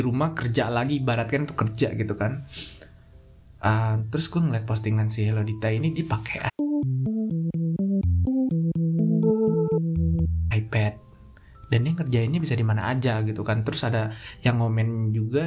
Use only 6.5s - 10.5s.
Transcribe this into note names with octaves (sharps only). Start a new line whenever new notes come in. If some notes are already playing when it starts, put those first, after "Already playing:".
D4
C3
A3
E3
E3
G3
F2
C4
E3
E3
A3
A4
E3
E3
E2
E2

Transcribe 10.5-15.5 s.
iPad. Dan dia ngerjainnya bisa di mana aja gitu kan. Terus ada yang ngomen juga